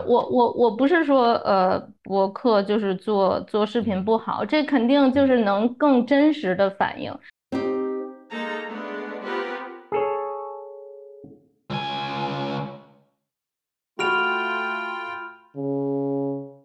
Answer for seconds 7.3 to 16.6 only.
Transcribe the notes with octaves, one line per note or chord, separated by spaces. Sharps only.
C4 D#4 G4
G#3 A#3 D#4 A4 A#5
G#3 A3 B3 D4
B3 C4 F4 G4 A#4 B4
G#4 A4 C#5
C#2 G#5
A3 F4 F#4 G5 B5 F6 D7 F7
C#3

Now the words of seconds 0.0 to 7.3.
我我我不是说呃博客就是做做视嗯。频不好，这肯定就是能更真实的反映